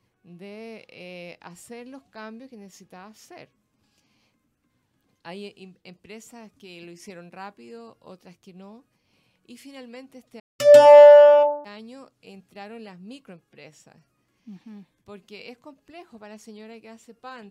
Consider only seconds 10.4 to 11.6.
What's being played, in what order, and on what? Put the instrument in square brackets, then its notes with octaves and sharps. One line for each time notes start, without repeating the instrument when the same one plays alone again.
[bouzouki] D5
D4